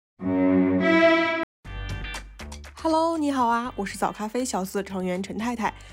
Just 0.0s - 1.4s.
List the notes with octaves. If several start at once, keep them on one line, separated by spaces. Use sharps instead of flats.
F#2
E4